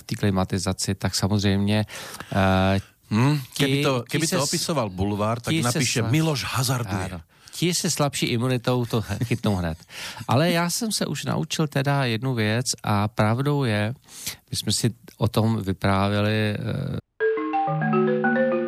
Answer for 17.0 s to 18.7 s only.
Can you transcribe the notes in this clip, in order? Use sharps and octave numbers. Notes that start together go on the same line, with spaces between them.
A4
D#4
G5
D#3
A3
F#4
B4
A#3
C5
F4